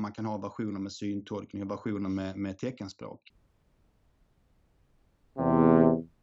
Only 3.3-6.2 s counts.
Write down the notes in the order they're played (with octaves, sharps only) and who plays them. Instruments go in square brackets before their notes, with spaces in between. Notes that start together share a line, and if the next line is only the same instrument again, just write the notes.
[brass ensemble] E2 C3